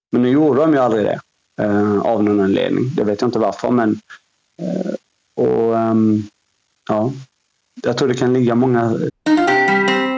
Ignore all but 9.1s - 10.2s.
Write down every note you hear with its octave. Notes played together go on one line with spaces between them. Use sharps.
D#4
F4
C3 G4
G3
C4